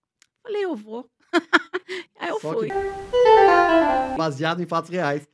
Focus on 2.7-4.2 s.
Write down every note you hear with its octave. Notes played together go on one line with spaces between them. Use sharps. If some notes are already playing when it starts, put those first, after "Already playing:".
Already playing: G4
B4
A4
G4
F4
E4
D4
C4